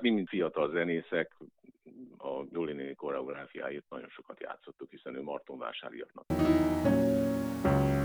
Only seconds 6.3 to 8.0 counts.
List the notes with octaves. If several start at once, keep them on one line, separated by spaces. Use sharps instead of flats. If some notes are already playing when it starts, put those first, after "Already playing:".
Already playing: E2 D#3 F#3 E4
D#4
E4
A#2 F#3 C#4
C#2 C#3 F#3